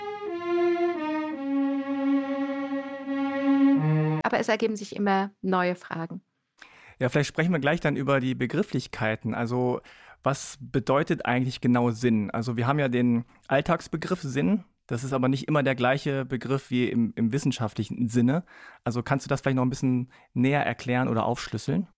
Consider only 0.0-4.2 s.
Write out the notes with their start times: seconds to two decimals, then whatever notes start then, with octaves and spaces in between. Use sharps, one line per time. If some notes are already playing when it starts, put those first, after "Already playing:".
Already playing: G#4
0.30 F4
1.00 D#4
1.36 C#4
3.10 C#4
3.80 D#3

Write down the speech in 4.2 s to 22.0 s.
Aber es ergeben sich immer neue Fragen. Ja, vielleicht sprechen wir gleich dann über die Begrifflichkeiten. Also was bedeutet eigentlich genau Sinn? Also wir haben ja den Alltagsbegriff Sinn. Das ist aber nicht immer der gleiche Begriff wie im, im wissenschaftlichen Sinne. Also kannst du das vielleicht noch ein bisschen näher erklären oder aufschlüsseln?